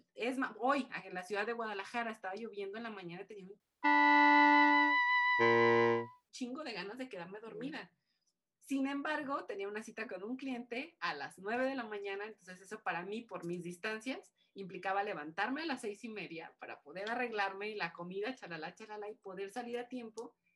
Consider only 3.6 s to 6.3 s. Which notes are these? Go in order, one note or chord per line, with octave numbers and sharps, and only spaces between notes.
D4 B5
A#2